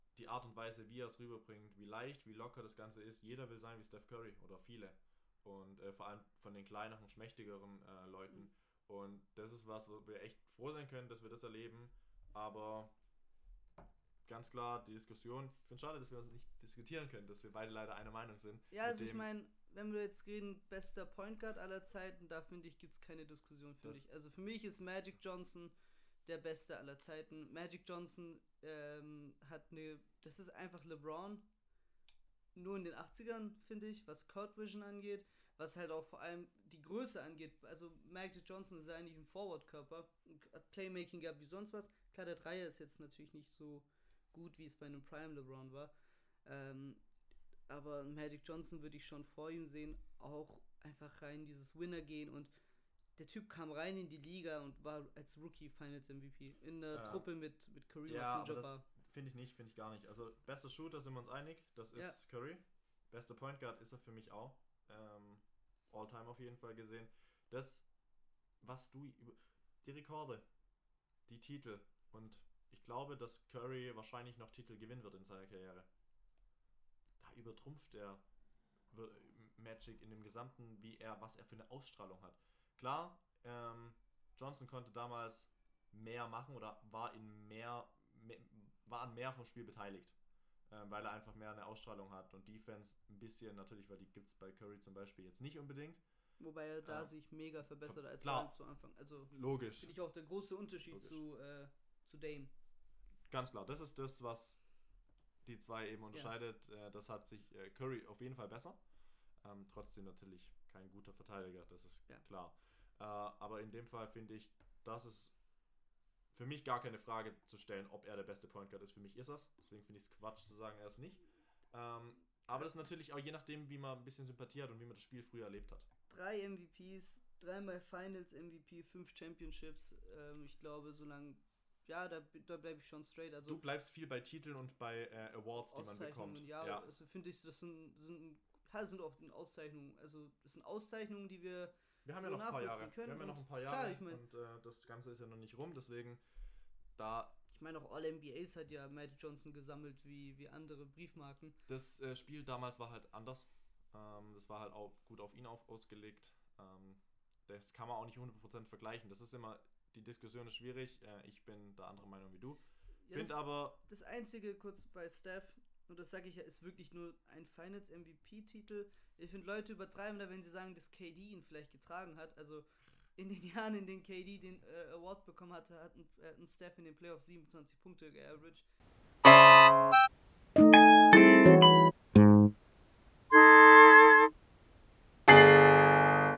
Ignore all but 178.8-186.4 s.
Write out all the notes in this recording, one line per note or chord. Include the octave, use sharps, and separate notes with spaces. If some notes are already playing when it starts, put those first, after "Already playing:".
C#3 C5 E5 A5 B5 D#6
G5 E6
A3 D#4 D#5
G#5
G3 C4 E4 G#4 A4
E3 F#4 C#5
B5
G#2
D#4 A4 C6 G#6
G1 G#4 A6 C7 F#7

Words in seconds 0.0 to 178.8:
die Art und Weise, wie er es rüberbringt, wie leicht, wie locker das Ganze ist. Jeder will sein wie Steph Curry oder viele. Und äh, vor allem von den kleineren, schmächtigeren äh, Leuten. Mhm. Und das ist was, wo wir echt froh sein können, dass wir das erleben. Aber ganz klar, die Diskussion, ich finde es schade, dass wir uns nicht diskutieren können, dass wir beide leider einer Meinung sind. Ja, also ich meine, wenn wir jetzt reden, bester Point Guard aller Zeiten, da finde ich, gibt es keine Diskussion, finde Das- ich. Also für mich ist Magic Johnson der beste aller Zeiten. Magic Johnson ähm, hat eine, das ist einfach LeBron, nur in den 80ern, finde ich, was Court Vision angeht, was halt auch vor allem die Größe angeht. Also Magic Johnson ist ja eigentlich ein Forward-Körper, hat Playmaking gehabt wie sonst was. Klar, der Dreier ist jetzt natürlich nicht so gut, wie es bei einem Prime LeBron war. Ähm, aber Magic Johnson würde ich schon vor ihm sehen, auch einfach rein dieses Winner gehen und der Typ kam rein in die Liga und war als Rookie Finals MVP in der Ja. Truppe mit, mit Kareem Ja, Abdul-Jabbar. Finde ich nicht, finde ich gar nicht. Also, bester Shooter sind wir uns einig, das ist Ja. Curry. Bester Point Guard ist er für mich auch. Ähm, All-Time auf jeden Fall gesehen. Das, was du. Die Rekorde, die Titel und ich glaube, dass Curry wahrscheinlich noch Titel gewinnen wird in seiner Karriere. Da übertrumpft er Magic in dem Gesamten, wie er, was er für eine Ausstrahlung hat. Klar, ähm, Johnson konnte damals mehr machen oder war in mehr, mehr war an mehr vom Spiel beteiligt. Ähm, weil er einfach mehr eine Ausstrahlung hat und Defense ein bisschen natürlich, weil die gibt es bei Curry zum Beispiel jetzt nicht unbedingt. Wobei er da Ja. sich mega verbessert als Klar. Zu Anfang. Also Logisch. finde ich auch der große Unterschied Logisch. zu, äh, zu Dame. Ganz klar, das ist das, was die zwei eben unterscheidet. Äh, das hat sich äh, Curry auf jeden Fall besser. Ähm, trotzdem natürlich kein guter Verteidiger, das ist Ja. klar. Äh, aber in dem Fall finde ich, das ist für mich gar keine Frage zu stellen, ob er der beste Point Guard ist. Für mich ist er's. Deswegen finde ich es Quatsch zu sagen, er ist nicht. Ähm, aber das ist natürlich auch je nachdem, wie man ein bisschen Sympathie hat und wie man das Spiel früher erlebt hat. Drei MVPs, dreimal Finals MVP, fünf Championships. Ähm, ich glaube, solange. Ja, da, da bleibe ich schon straight. Also du bleibst viel bei Titeln und bei äh, Awards, die man bekommt. Auszeichnungen, ja, also finde ich, das sind, sind, ja, sind auch Auszeichnungen. Also das sind Auszeichnungen, die wir Wir haben so ja noch ein paar Jahre. Wir haben ja noch und ein paar klar, Jahre ich mein- und äh, das Ganze ist ja noch nicht rum, deswegen da Ich meine, auch All NBAs hat ja Magic Johnson gesammelt wie, wie andere Briefmarken. das äh, Spiel damals war halt anders. Ähm, das war halt auch gut auf ihn auf, ausgelegt. Ähm, das kann man auch nicht 100% vergleichen. Das ist immer, die Diskussion ist schwierig. Äh, ich bin der anderen Meinung wie du. Ja, Finde das, aber, das Einzige kurz bei Steph, und das sage ich ja, ist wirklich nur ein Finals MVP-Titel. Ich finde, Leute übertreiben da, wenn sie sagen, dass KD ihn vielleicht getragen hat. Also in den Jahren, in denen KD den äh, Award bekommen hatte, hat ein, äh, ein Steph in den Playoffs 27 Punkte geaveraged.